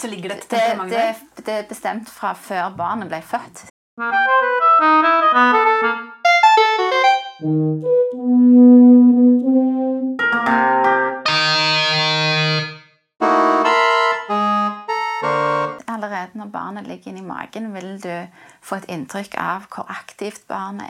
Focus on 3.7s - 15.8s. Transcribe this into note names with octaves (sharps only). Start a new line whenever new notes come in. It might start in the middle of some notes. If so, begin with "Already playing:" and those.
A#3
G5
C5
B4
E5
D#4
E4
D#5
B3
A4
A4
A#3
F5
A5
A4
F#4
C5
G5
D#3
B4
B3
B3
C4
A#4
A#3
C3
G4
A#4 D#5
A3 A#3 D#4 E4 F#4
A#4 E5 A5 B5 C6 E6
G#3 G#4
A4 A#5
D3 A#3 D4 A#4 C5 C#6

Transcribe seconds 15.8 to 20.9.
Allerede når barnet ligger inni magen, vil du få et inntrykk av hvor aktivt barnet